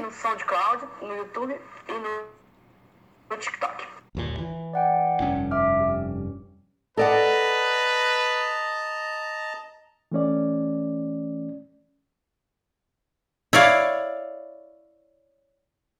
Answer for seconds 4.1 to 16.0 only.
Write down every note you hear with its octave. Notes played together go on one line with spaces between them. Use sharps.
G1 D#2 A#2
E3
D5 F#5 G5
F1 G2 C#4
E5 D6 F6
G4
A4 B4 D5 D#5 F#5 A5 A#5
E3 A3 C#4 D5
E4 C#5 D5 F5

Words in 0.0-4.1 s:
no SoundCloud, no YouTube e no, no TikTok.